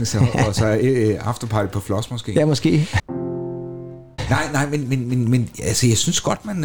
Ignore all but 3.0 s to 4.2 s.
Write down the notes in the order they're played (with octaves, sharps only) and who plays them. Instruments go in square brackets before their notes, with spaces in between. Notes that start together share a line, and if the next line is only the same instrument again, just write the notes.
[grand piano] C3 F3 C4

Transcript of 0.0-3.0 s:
Så, og så øh, afterparty på Floss måske. Ja, måske.